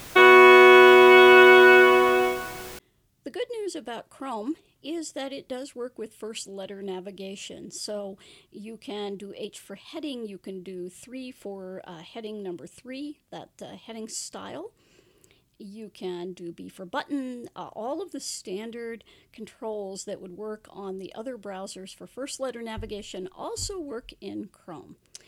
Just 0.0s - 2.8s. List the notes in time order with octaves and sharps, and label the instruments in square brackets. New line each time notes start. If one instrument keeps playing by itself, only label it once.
[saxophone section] B3 E4 F#4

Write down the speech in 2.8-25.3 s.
The good news about Chrome is that it does work with first letter navigation. So you can do H for heading, you can do 3 for uh, heading number 3, that uh, heading style. You can do B for button, uh, all of the standard controls that would work on the other browsers for first letter navigation also work in Chrome.